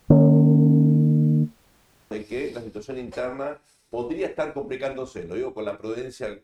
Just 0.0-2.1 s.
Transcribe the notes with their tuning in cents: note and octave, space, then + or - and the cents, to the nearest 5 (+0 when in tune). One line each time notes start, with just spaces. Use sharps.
D#3 -45 A#3 -10 C#4 +0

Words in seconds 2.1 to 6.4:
de que la situación interna podría estar complicándose. Lo digo con la prudencia